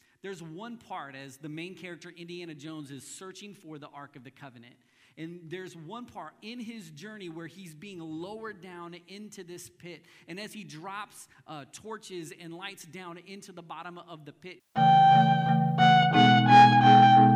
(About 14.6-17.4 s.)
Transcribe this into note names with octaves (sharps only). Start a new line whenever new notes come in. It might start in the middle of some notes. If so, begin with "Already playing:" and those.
C#3 E3 A3 G5
C#3 E3 A3
C#3 E3 A3
C#3 E3 A3 F#5
B2 G#3 B3 D#4 G#4 F#5
B2 G#3 B3 D#4 G#4 G#5
B2 G#3 B3 D#4 G#4 G5
B2 G#3 B3 D#4 G#4